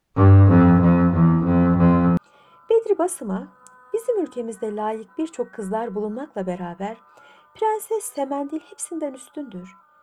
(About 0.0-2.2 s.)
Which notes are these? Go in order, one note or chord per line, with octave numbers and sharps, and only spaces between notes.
G2
F2
F2
E2
F2
F2